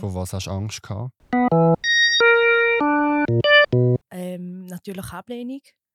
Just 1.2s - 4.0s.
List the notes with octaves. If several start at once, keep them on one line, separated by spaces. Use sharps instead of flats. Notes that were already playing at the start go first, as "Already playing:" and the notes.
B3
E3
A#6
A#4
D4
A#2
D5
B2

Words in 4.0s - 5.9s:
Ähm, natürlich Ablehnung.